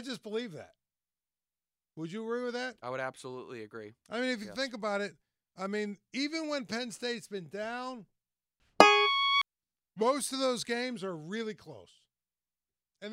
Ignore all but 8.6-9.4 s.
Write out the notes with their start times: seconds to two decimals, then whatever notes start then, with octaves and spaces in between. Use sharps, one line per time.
8.80 G#4 C#6